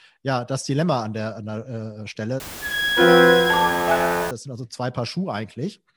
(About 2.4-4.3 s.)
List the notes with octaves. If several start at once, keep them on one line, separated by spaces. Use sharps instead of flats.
G#6
F3 C4 F4 F#4 B4
F2 A5 D6
E5 G#5 F#6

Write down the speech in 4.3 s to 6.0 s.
Das sind also zwei Paar Schuhe eigentlich.